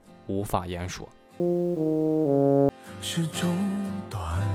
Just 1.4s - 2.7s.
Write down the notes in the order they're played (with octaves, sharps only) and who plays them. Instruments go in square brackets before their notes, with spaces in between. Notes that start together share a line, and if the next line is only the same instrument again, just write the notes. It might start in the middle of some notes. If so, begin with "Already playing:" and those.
Already playing: [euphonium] F3
D#3
C#3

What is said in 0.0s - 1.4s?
无法言说。